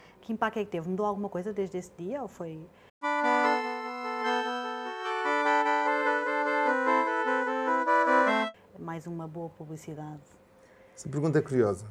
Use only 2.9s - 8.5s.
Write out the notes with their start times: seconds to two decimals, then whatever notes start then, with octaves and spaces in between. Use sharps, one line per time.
3.03 D4 B5 D6
3.23 B3 B5 D6
3.44 A4 C6 E6
3.63 B3
3.83 B3
4.04 A4
4.24 B3 E6 G6
4.44 B3
4.64 A4
4.85 F#4
5.04 A4 D6 F#6
5.24 D4 B5 D6
5.45 A4 G5 B5
5.65 D4 G5 B5
5.85 A4 C5
6.05 D4 B4
6.25 D4 A4 C5
6.45 A4 C5
6.65 C4 B4
6.86 E4 A4 C5
7.06 A4 B4
7.26 C4 B4
7.46 C4 A4
7.66 E4 B4
7.86 E4 B4 D5
8.06 C4 B4 D5
8.26 A3 C5 E5